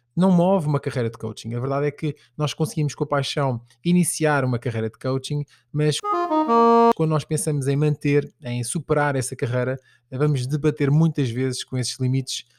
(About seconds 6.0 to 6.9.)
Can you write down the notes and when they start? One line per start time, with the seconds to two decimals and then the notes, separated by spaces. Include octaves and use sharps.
6.04 G#4
6.12 F4
6.30 D#4
6.47 A#3